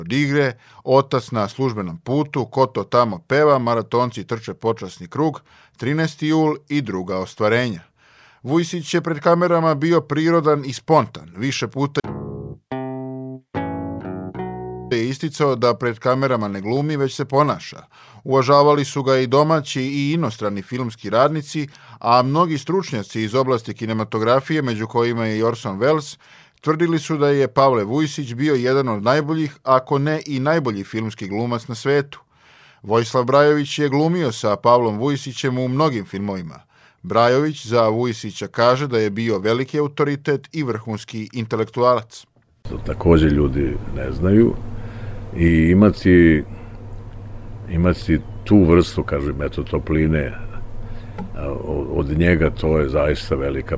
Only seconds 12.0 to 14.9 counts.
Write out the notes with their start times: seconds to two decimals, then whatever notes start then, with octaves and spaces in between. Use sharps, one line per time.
12.04 G#1 C#2
12.72 C3
13.55 A1 F#2 E3 C#4
14.00 G#1 F#2
14.34 B1 F#3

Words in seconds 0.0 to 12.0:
od igre, Otac na službenom putu, Ko to tamo peva, Maratonci trče počasni krug, 13. jul i druga ostvarenja. Vujsić je pred kamerama bio prirodan i spontan. Više puta